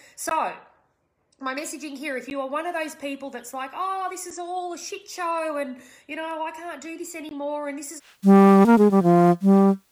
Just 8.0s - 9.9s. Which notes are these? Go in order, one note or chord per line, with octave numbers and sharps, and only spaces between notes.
G3
A#3
G#3
G3
F3
G3